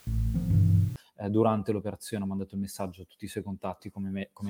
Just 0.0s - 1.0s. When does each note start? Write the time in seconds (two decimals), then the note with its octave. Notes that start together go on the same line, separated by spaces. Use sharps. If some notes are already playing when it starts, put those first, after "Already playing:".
0.07 A1
0.34 D#3 F3 C4
0.50 G2 B2 E3